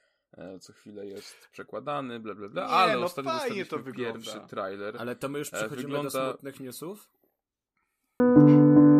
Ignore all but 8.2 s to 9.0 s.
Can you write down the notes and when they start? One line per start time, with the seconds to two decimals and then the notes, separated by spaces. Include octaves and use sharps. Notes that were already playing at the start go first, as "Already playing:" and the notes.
Already playing: B3
8.36 D3
8.76 D3